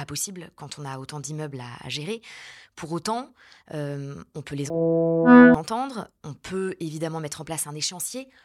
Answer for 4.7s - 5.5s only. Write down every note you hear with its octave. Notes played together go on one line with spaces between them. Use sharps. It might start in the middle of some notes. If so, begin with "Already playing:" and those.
Already playing: E3
B3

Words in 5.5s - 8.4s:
entendre. On peut évidemment mettre en place un échéancier